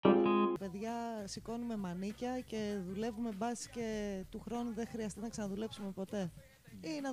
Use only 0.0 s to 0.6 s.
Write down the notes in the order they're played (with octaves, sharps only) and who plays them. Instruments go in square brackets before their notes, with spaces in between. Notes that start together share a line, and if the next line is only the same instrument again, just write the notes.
[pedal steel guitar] G3 [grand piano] G#3 C4 F4 G#4
[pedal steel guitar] G#3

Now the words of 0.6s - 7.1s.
Παιδιά, σηκώνουμε μανίκια και δουλεύουμε μπας και του χρόνου δεν χρειαστεί να ξαναδουλέψουμε ποτέ. Ή να